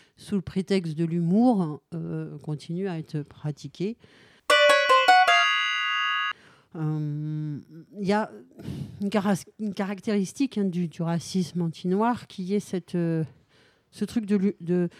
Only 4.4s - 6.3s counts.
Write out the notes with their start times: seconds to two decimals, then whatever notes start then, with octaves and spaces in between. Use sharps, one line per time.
4.50 D5 C#6 F#6 B6 D7 F#7
4.69 C#5
4.89 C5
5.08 F#5
5.28 F5 D#6 G#6 C7 F7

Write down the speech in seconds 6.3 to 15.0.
Euh, Il y a une, cara- une caractéristique hein, du, du racisme anti-noir qui est cette, ce truc de,